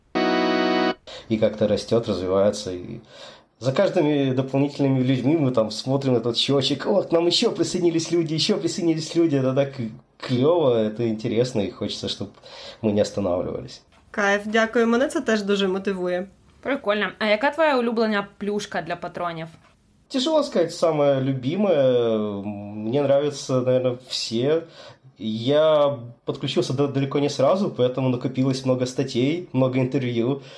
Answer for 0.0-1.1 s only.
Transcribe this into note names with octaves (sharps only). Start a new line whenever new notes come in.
F#3 B3 D#4 E4 F#4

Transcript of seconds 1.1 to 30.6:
и как-то растет, развивается. И за каждыми дополнительными людьми мы там смотрим этот счетчик, вот к нам еще присоединились люди, еще присоединились люди, это так клево, это интересно, и хочется, чтобы мы не останавливались. Кайф, дякую. Мене це теж дуже мотивує. Прикольно. А яка твоя улюблена плюшка для патронів? Тяжело сказать, самое любимое. Мне нравятся, наверное, все. Я подключился далеко не сразу, поэтому накопилось много статей, много интервью.